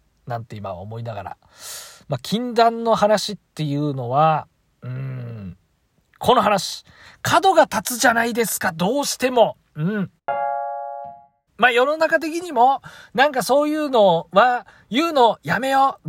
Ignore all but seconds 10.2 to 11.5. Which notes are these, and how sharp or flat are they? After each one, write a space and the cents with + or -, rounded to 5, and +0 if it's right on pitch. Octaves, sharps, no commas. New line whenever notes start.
C#5 +45 F5 +0 G#5 -5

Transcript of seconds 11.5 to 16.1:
まあ、世の中的にも、なんかそういうのは、言うのやめよう。